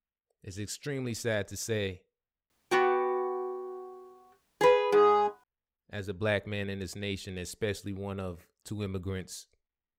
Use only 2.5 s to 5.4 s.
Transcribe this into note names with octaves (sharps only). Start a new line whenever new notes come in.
B3 F#4 G4
G#4 B4
G#2 G#4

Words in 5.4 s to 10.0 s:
as a black man in this nation, especially one of two immigrants,